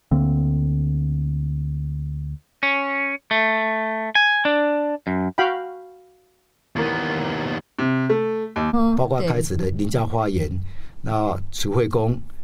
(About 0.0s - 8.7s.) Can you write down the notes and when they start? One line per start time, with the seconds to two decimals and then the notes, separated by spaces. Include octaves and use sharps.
0.11 D2 D3 A#3 C4
2.63 C#4
3.31 A3
4.15 G#5
4.45 D4
5.07 F#2
5.38 F#4 F5 G5 B5
6.76 D#2 E3 A#3 B3
7.79 C3
8.09 A3
8.56 D#2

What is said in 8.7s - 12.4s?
包括开始的林家花园、那慈惠宫、